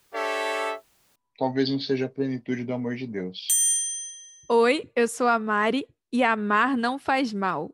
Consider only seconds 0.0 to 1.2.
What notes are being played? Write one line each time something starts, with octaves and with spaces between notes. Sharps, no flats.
D4 G4 A4 C#5 E5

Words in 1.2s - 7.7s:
talvez não seja a plenitude do amor de Deus. Oi, eu sou a Mari e amar não faz mal.